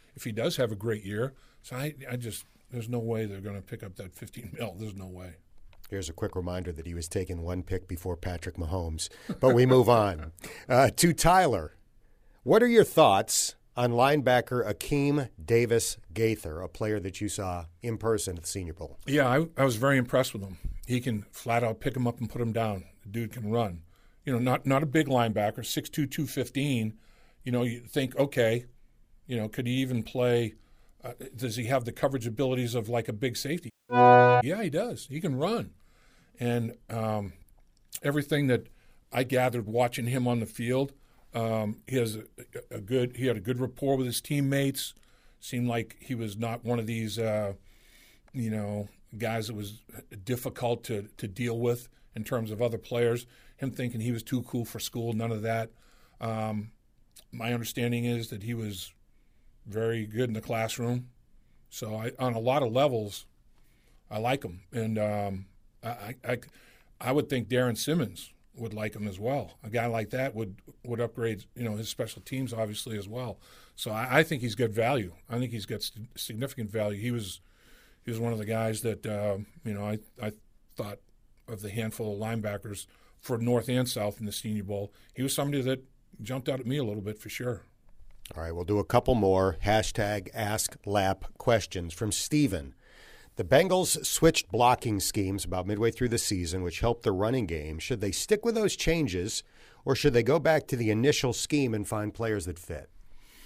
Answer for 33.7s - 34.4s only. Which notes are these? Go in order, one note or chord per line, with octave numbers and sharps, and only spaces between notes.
B2 B3 B4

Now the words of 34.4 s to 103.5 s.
Yeah, he does. He can run. And um, everything that I gathered watching him on the field, um, he has a, a, good he had a good rapport with his teammates. Seemed like he was not one of these, uh, you know, guys that was difficult to to deal with in terms of other players. Him thinking he was too cool for school, none of that. Um, my understanding is that he was very good in the classroom. So I, on a lot of levels, I like him, and um, I, I, I would think Darrin Simmons would like him as well. A guy like that would would upgrade, you know, his special teams obviously as well. So I, I think he's got value. I think he's got st- significant value. He was he was one of the guys that uh, you know I I thought of the handful of linebackers for North and South in the Senior Bowl. He was somebody that jumped out at me a little bit for sure. All right, we'll do a couple more hashtag Ask Lap questions from Steven. The Bengals switched blocking schemes about midway through the season, which helped the running game. Should they stick with those changes, or should they go back to the initial scheme and find players that fit?